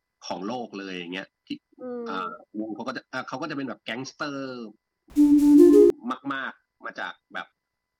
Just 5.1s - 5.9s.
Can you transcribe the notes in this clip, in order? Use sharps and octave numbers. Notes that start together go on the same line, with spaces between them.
D4
D4
F4
G#4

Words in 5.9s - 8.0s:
มาก ๆ มาจากแบบ